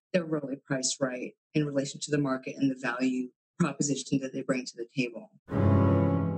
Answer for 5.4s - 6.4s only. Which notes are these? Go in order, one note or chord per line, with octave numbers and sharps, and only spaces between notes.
F1 G2 E3 F3 G#3 C#4